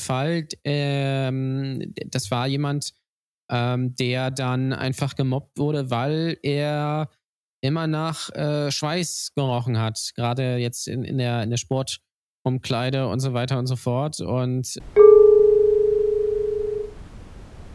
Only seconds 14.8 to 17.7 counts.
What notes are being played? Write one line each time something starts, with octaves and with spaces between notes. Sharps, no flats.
G#4 A4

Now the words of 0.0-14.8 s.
Fall, ähm, das war jemand, ähm, der dann einfach gemobbt wurde, weil er immer nach äh, Schweiß gerochen hat, gerade jetzt in, in der, in der Sportumkleide und so weiter und so fort. Und